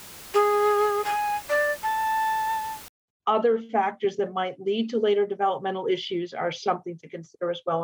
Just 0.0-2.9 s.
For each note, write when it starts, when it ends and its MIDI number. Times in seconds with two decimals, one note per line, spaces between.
0.34 1.04 68
1.05 1.35 80
1.49 1.72 74
1.83 2.74 81